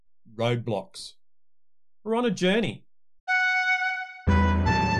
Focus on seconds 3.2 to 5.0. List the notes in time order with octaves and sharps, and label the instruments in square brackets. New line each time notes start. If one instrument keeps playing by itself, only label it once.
[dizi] F#5
[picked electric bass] E2 G3 [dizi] B4
[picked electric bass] D#2 A2 F#3 [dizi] A5